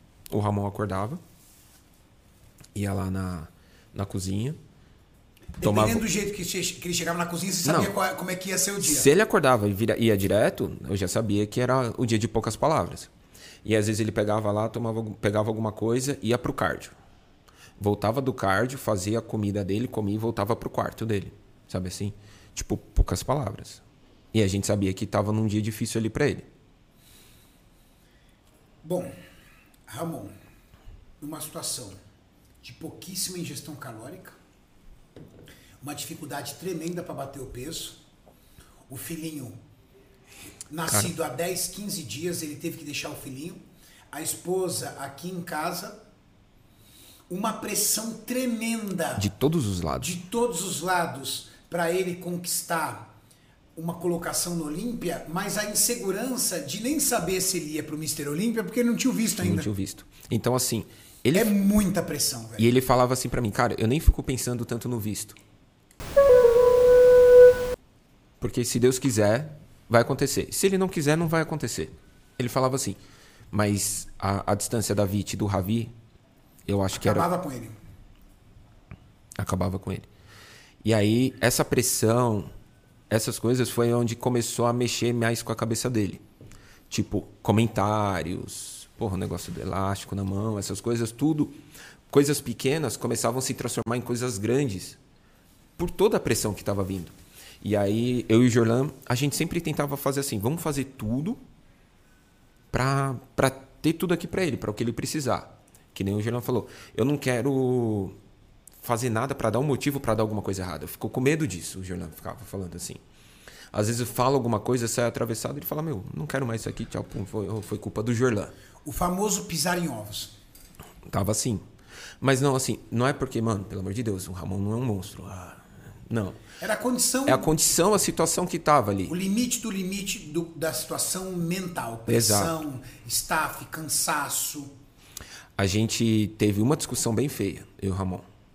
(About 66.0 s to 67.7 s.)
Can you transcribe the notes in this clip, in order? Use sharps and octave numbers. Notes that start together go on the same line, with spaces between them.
C#5
B4
A#4
B4